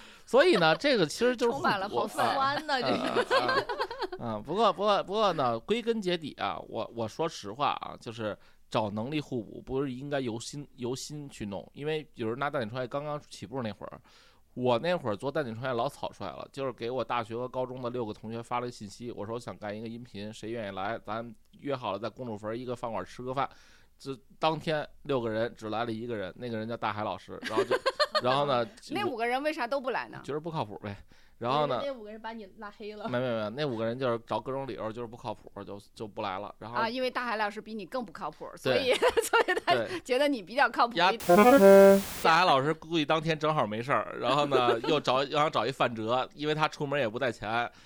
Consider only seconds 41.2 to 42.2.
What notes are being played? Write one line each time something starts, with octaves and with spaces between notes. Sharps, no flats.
F3
G#3
B3
C#4
G3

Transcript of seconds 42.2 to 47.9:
大海老师估计当天正好没事儿，然后呢又找又想找一范哲，因为他出门也不带钱